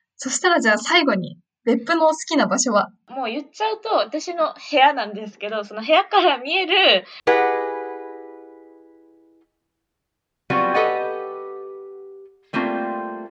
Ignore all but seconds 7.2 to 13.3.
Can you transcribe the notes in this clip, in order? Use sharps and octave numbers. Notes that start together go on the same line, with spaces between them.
E4 G4 G#4 B4 D#5 F#5
F#3 G3 B3 C4 F4 F#4
G4 A4 B4 D#5 F#5 G#5
G3 A3 A#3 C4 F4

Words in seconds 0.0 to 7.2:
そしたらじゃあ最後に、別府の好きな場所は？もう言っちゃうと私の部屋なんですけど、その部屋から見える